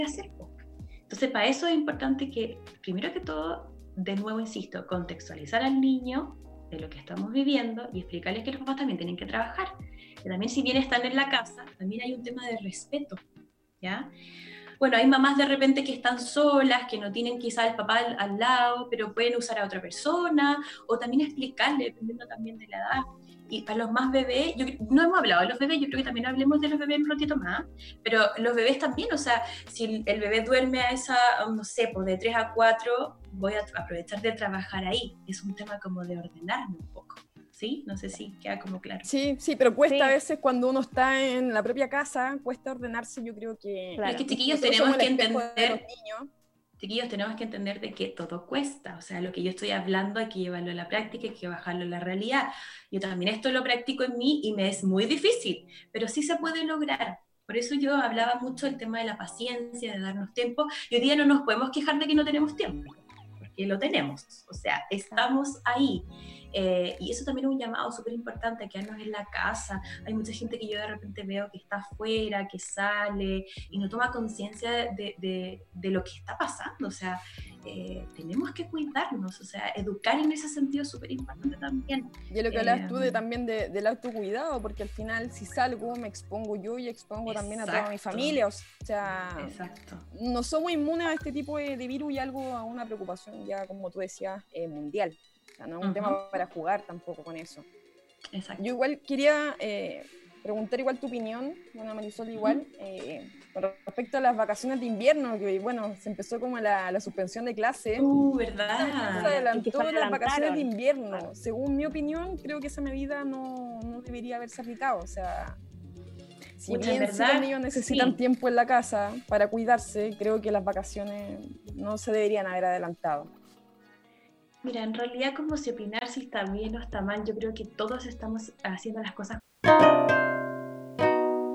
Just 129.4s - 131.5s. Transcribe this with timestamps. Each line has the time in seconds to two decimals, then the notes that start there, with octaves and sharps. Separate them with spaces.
129.64 D#4 F4 C#5
129.79 C3 D4 D#5
130.09 C5 F5
130.99 B3 D#4 F#4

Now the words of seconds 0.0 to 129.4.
que hacer. Entonces, para eso es importante que, primero que todo, de nuevo, insisto, contextualizar al niño de lo que estamos viviendo y explicarles que los papás también tienen que trabajar. Que también si bien están en la casa, también hay un tema de respeto, ¿ya? Bueno, hay mamás de repente que están solas, que no tienen quizá el papá al, lado, pero pueden usar a otra persona, o también explicarle, dependiendo también de la edad. Y para los más bebés, yo, no hemos hablado de los bebés, yo creo que también hablemos de los bebés un ratito más, pero los bebés también, o sea, si el bebé duerme a esa, no sé, pues de 3 a 4, voy a aprovechar de trabajar ahí. Es un tema como de ordenarme un poco. ¿Sí? No sé si queda como claro. Sí, sí, pero cuesta a veces cuando uno está en la propia casa, cuesta ordenarse, yo creo que... Claro. Es que chiquillos tenemos que entender... Chiquillos, tenemos que entender de que todo cuesta, o sea, lo que yo estoy hablando hay que llevarlo a la práctica, hay que bajarlo a la realidad. Yo también esto lo practico en mí y me es muy difícil, pero sí se puede lograr. Por eso yo hablaba mucho del tema de la paciencia, de darnos tiempo, y hoy día no nos podemos quejar de que no tenemos tiempo, porque lo tenemos, o sea, estamos ahí. Eh, y eso también es un llamado súper importante, quedarnos en la casa. Hay mucha gente que yo de repente veo que está afuera, que sale y no toma conciencia de, de, lo que está pasando. O sea, eh, tenemos que cuidarnos, o sea, educar en ese sentido es súper importante también. Y lo que hablas tú de, eh, también del autocuidado, porque al final si salgo me expongo yo y expongo también a toda mi familia. O sea, exacto. no somos inmunes a este tipo de, virus y algo, a una preocupación ya, como tú decías, mundial no es un tema para jugar tampoco con eso. Exacto. Yo igual quería eh, preguntar igual tu opinión, bueno, Marisol igual, eh, con respecto a las vacaciones de invierno, que bueno, se empezó como la, la suspensión de clase. Uh, ¿verdad? Se adelantó las vacaciones de invierno. Según mi opinión, creo que esa medida no, no debería haberse aplicado, o sea... Si bien verdad, los niños necesitan tiempo en la casa para cuidarse, creo que las vacaciones no se deberían haber adelantado. Mira, en realidad como si opinar si está bien o está mal, yo creo que todos estamos haciendo las cosas